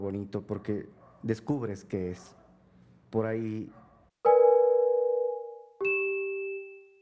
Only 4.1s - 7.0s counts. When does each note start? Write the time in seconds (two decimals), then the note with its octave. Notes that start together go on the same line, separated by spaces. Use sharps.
4.25 A#4 B4 D5 G#5
5.81 G4 E7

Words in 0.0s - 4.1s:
bonito porque descubres qué es. Por ahí